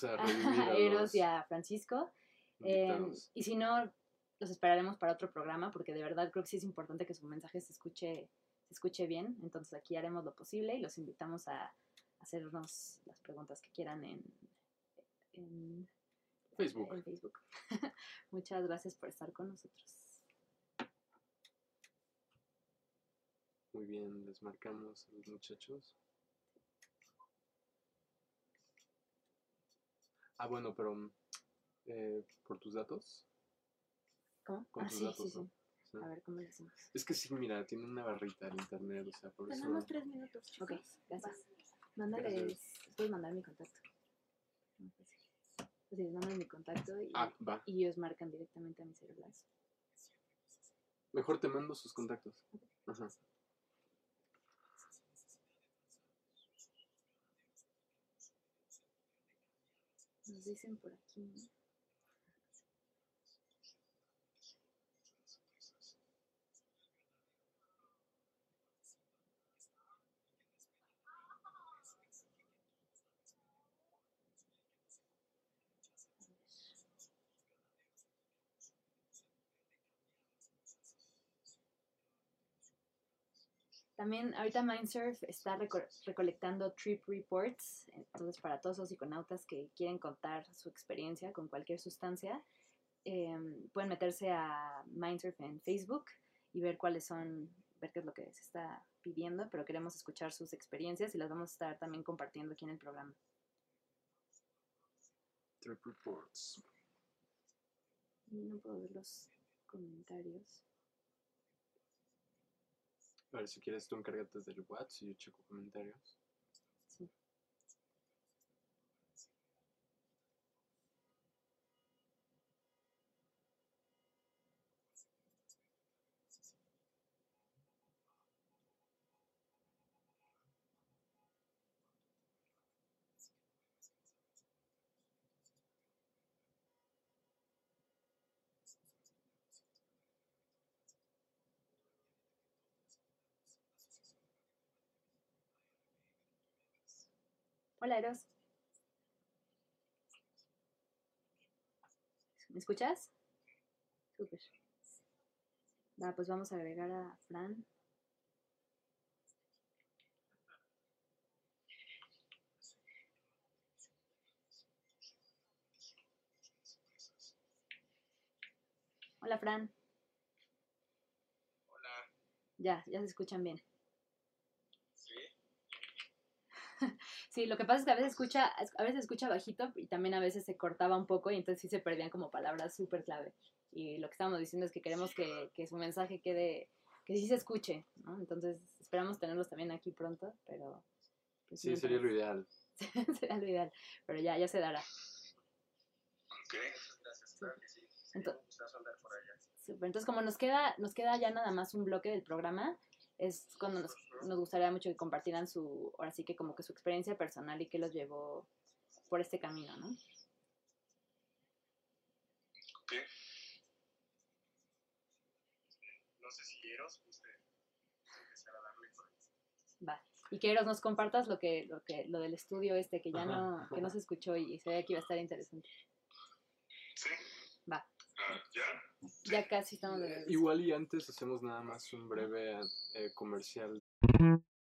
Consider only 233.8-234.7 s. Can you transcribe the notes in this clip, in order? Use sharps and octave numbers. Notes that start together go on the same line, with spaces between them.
A#2
B2
A2
E3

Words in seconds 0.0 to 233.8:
a a revivir a Eros y a Francisco. Eh, invitados. y si no, los esperaremos para otro programa, porque de verdad creo que sí es importante que su mensaje se escuche, se escuche bien. Entonces aquí haremos lo posible y los invitamos a hacernos las preguntas que quieran en, en, Facebook. en Facebook. Muchas gracias por estar con nosotros. Muy bien, les marcamos a los muchachos. Ah, bueno, pero eh, por tus datos. ¿Cómo? Con Ah, tus sí, datos, sí, ¿no? sí. A ver, ¿cómo le hacemos? Es que sí, mira, tiene una barrita el internet, o sea, por eso. Tenemos tres minutos, chicos. Ok, gracias. Mándales, puedes mandar mi contacto. Sí, mandan mi contacto y, Ah, va. y ellos marcan directamente a mi celular. Mejor te mando sus contactos. Ajá. Nos dicen por aquí. También ahorita Mindsurf está reco- recolectando trip reports, entonces para todos los psiconautas que quieren contar su experiencia con cualquier sustancia, eh, pueden meterse a Mindsurf en Facebook y ver cuáles son, ver qué es lo que se está pidiendo, pero queremos escuchar sus experiencias y las vamos a estar también compartiendo aquí en el programa. Trip reports. No puedo ver los comentarios. A ver, si quieres tú encárgate del WhatsApp y yo checo comentarios. Hola, Eros. ¿Me escuchas? Súper. Va, pues vamos a agregar a Fran. Hola, Fran. Hola, Ya, ya se escuchan bien. ¿sí? Sí, lo que pasa es que a veces escucha, a veces escucha bajito y también a veces se cortaba un poco y entonces sí se perdían como palabras súper clave. Y lo que estábamos diciendo es que queremos que, que su mensaje quede, que sí se escuche, ¿no? Entonces esperamos tenerlos también aquí pronto, pero... pues, Sí, sería lo ideal. sería lo ideal, pero ya, ya se dará. Ok. Muchas gracias, claro que sí. Sería Ento- un gustazo andar por allá. Súper. Entonces, como nos queda, nos queda ya nada más un bloque del programa, es cuando nos, nos gustaría mucho que compartieran su, ahora sí que como que su experiencia personal y qué los llevó por este camino, ¿no? Ok. No sé si Eros empezar a darle. Va. Y que Eros nos compartas lo que, lo que, lo del estudio este que ya no, que no se escuchó y se veía que iba a estar interesante. Sí. Ya. Ya casi estamos de regreso. Igual y antes hacemos nada más un breve eh, comercial